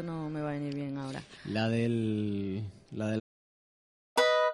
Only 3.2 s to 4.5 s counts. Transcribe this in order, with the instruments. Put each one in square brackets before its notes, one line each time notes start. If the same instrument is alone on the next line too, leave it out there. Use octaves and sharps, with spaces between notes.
[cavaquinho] B4 B5 [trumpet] D#5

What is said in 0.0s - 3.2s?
no me va a venir bien ahora. La del, la del